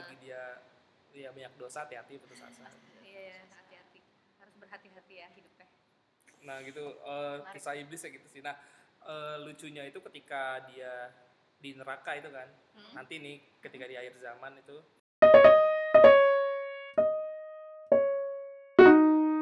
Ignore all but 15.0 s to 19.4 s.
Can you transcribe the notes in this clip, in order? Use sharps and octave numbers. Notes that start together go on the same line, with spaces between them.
D#5
C#5
D#5
D#5
C#5
D#5
C#5
F#4
D#4